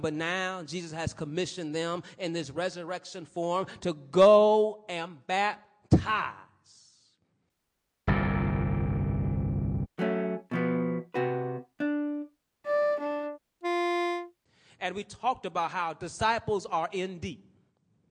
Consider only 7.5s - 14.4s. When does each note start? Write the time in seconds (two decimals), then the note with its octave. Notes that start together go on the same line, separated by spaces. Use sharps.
8.07 G1 C2 F2 A#2
9.99 F#3 A3 C#4
10.51 B2 F3 B3
11.14 C3 F#4 B4
11.80 D4
12.66 D5
13.00 D4
13.64 F4